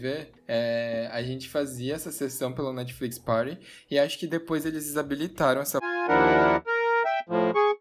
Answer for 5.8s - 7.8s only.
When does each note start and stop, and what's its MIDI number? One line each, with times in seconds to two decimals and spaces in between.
5.81 6.06 65
5.81 6.06 80
6.08 6.56 39
6.08 6.56 53
6.08 6.56 62
6.08 6.56 64
6.08 6.56 70
6.08 6.56 78
6.67 7.03 70
7.05 7.20 76
7.05 7.20 79
7.29 7.51 45
7.29 7.51 53
7.55 7.71 68
7.55 7.71 85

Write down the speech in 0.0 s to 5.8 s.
ver, é, a gente fazia essa sessão pelo Netflix Party e acho que depois eles desabilitaram essa